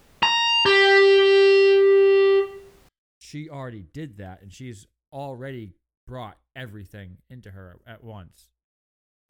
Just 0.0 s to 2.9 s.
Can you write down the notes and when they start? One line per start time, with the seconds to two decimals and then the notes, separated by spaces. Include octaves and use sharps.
0.23 A#5
0.66 G4